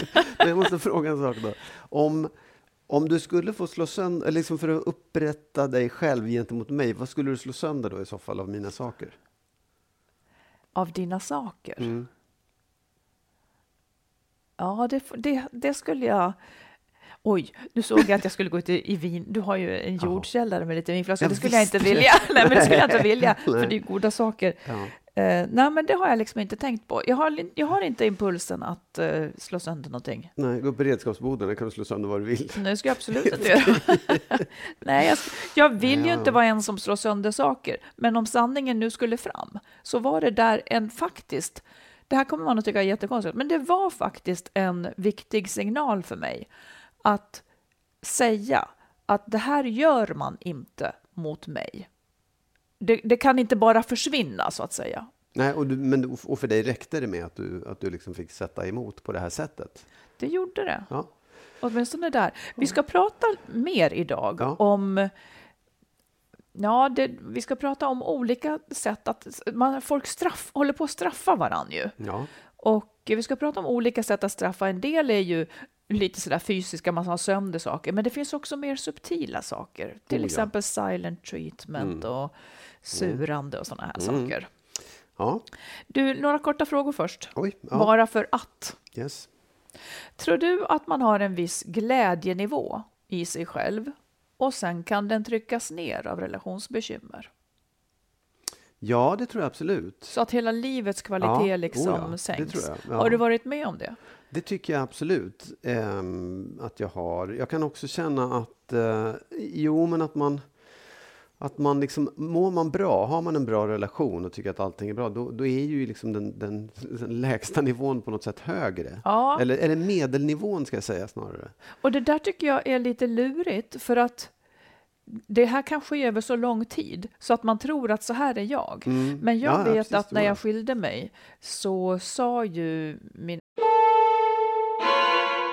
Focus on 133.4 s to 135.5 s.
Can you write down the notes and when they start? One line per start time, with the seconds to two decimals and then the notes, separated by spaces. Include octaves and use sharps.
133.58 A4 A#4 A5
134.80 F4 B4 C#5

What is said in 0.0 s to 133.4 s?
Men jag måste fråga en sak då. Om, Om du skulle få slå sönder, eller liksom för att upprätta dig själv gentemot mig, vad skulle du slå sönder då i så fall av mina saker? Av dina saker? Mm. Ja, det, det, det skulle jag... Oj, nu såg jag att jag skulle gå ut i, i vin. Du har ju en jordkällare med lite vinflaskor. Det skulle jag inte vilja. Nej, men det skulle jag inte vilja, för det är goda saker. Ja. Eh, nej, men det har jag liksom inte tänkt på. Jag har, jag har inte impulsen att eh, slå sönder någonting. Nej, gå upp i redskapsboden, där kan du slå sönder vad du vill. Nej, det ska jag absolut inte göra. Nej, jag, jag vill ju Ja. inte vara en som slår sönder saker. Men om sanningen nu skulle fram, så var det där en faktiskt, det här kommer man att tycka är jättekonstigt, men det var faktiskt en viktig signal för mig att säga att det här gör man inte mot mig. Det, det kan inte bara försvinna, så att säga. Nej, och, du, men, och för dig räckte det med att du, att du liksom fick sätta emot på det här sättet? Det gjorde det. Ja. Åtminstone där. Vi ska prata mer idag Ja. om Ja, det, vi ska prata om olika sätt att man, folk straff, håller på att straffa varandra ju. ja. Och vi ska prata om olika sätt att straffa. En del är ju lite sådär fysiska, man har sönder saker, men det finns också mer subtila saker. Till Oh ja. exempel silent treatment och surande och sådana här Mm. saker. Ja, Du, några korta frågor först. oj. Ja. Bara för att. Yes. Tror du att man har en viss glädjenivå i sig själv och sen kan den tryckas ner av relationsbekymmer? Ja, det tror jag absolut. Så att hela livets kvalitet Ja, liksom oh ja, det sänks. Har du varit med om det? Det tycker jag absolut ehm, att jag har. Jag kan också känna att, eh, jo men att man, att man liksom, mår man bra, har man en bra relation och tycker att allting är bra, då, då är ju liksom den, den, den lägsta nivån på något sätt högre. Ja. Eller, eller medelnivån ska jag säga snarare. Och det där tycker jag är lite lurigt för att det här kan ske över så lång tid så att man tror att så här är jag. Mm. Men jag Ja, ja, vet precis, att när jag skilde mig så sa ju min